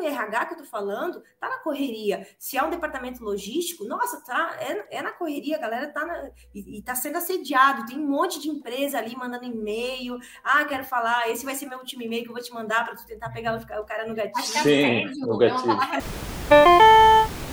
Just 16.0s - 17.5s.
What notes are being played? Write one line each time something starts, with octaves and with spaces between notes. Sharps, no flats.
D4
F4
A4